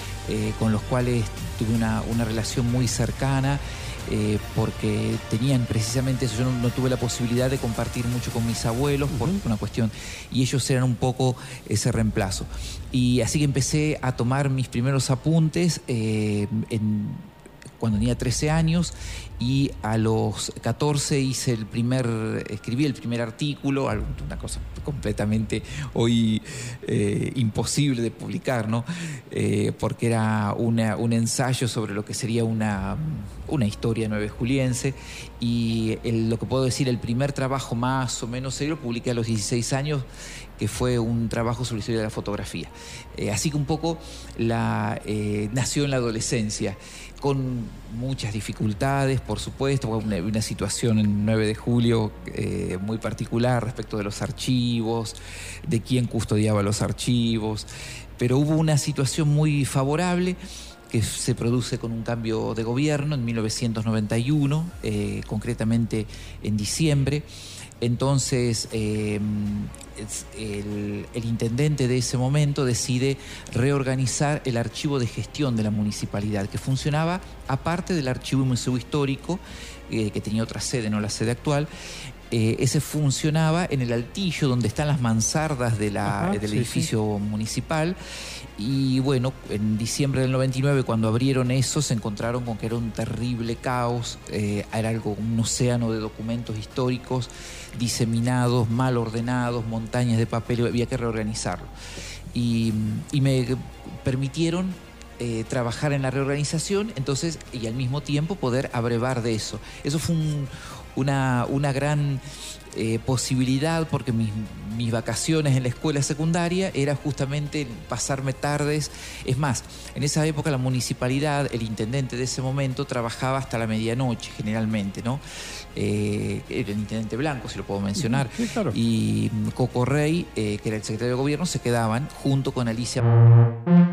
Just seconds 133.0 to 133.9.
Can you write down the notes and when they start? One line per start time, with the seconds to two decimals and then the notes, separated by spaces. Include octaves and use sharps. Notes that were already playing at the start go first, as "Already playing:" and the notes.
Already playing: A#2
133.66 F3